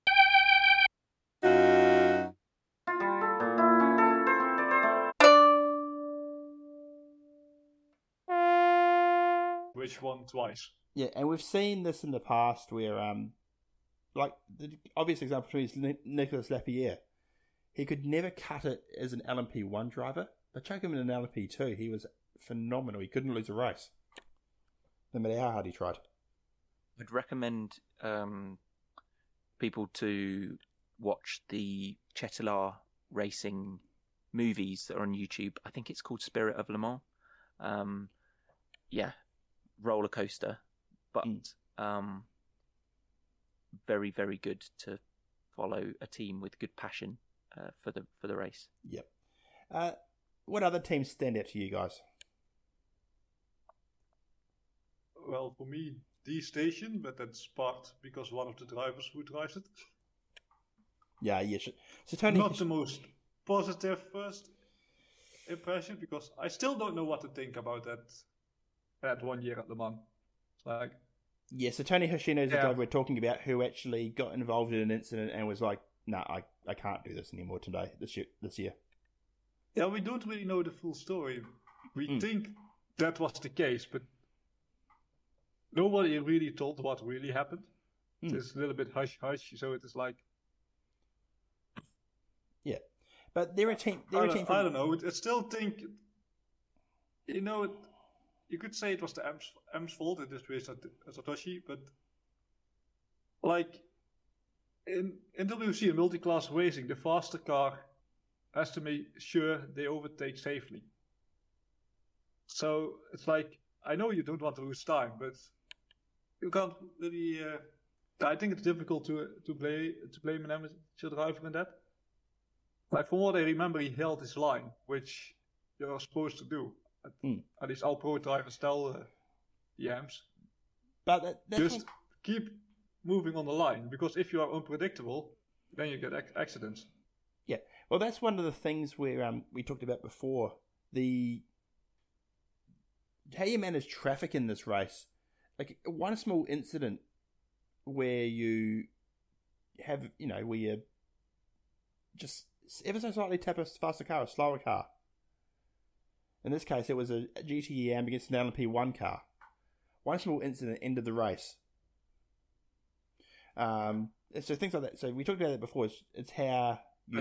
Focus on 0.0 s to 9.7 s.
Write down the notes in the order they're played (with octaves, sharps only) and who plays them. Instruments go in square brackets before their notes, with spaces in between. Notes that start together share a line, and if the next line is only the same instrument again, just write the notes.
[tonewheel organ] G5
[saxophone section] F#2 D#4 F4 F#4
[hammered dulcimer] F4
G3
A4
A#2
E4
C#4
A4
C5
C4
D5
C5
A3
[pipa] D4 D5
[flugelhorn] F4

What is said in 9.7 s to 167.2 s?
which won twice. Yeah, and we've seen this in the past where, um, like, the obvious example for me is Nicolas Lapierre. He could never cut it as an LMP1 driver, but chuck him in an LMP2, he was phenomenal. He couldn't lose a race, no matter how hard he tried. I'd recommend um, people to watch the Cetilar racing movies that are on YouTube. I think it's called Spirit of Le Mans. Um, yeah, roller coaster, but Mm. um, very very good to follow a team with good passion uh, for the for the race. Yep. Uh, what other teams stand out to you guys? Well, for me, D'station, but that's part because one of the drivers who drives it. Yeah, yeah. sh- So Tony, Not the most positive first impression because I still don't know what to think about that that one year at Le Mans. Like yeah, so Tony Hoshino is the guy we're talking about who actually got involved in an incident and was like, "No, I, I can't do this anymore today. This year, this year." Yeah, we don't really know the full story. We Mm. think that was the case, but nobody really told what really happened. Mm. It's a little bit hush hush, so it is like Yeah, but they're a team. They're I team. don't, From, I don't know. I still think you know it, you could say it was the M's, M's fault in this at Satoshi, but like in in WC in multi-class racing, the faster car has to make sure they overtake safely. So it's like I know you don't want to lose time, but you can't really uh, I think it's difficult to to play to blame an amateur driver in that. Like from what I remember, he held his line, which you're supposed to do. Hmm. At least all pro drivers tell uh, the AMs. But that, Just keep moving on the line because if you are unpredictable, then you get ac- accidents. Yeah, well, that's one of the things where um, we talked about before. The how you manage traffic in this race, like one small incident where you have, you know, where you just ever so slightly tap a faster car, a slower car. In this case, it was a GTE AM against an LMP1 car. One small incident ended the race. Um, so things like that. So we talked about that before. It's, it's how you.